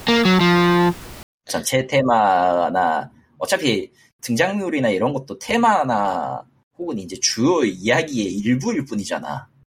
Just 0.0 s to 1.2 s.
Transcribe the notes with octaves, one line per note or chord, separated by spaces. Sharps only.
A#3
F#3
F3